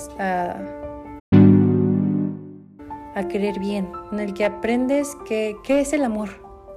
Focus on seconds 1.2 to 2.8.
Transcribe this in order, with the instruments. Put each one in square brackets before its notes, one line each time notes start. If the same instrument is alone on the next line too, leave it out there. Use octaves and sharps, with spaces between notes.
[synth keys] G#2 D#3 G3 B3 D4 F#4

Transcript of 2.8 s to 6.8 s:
a querer bien, en el que aprendes que, qué es el amor,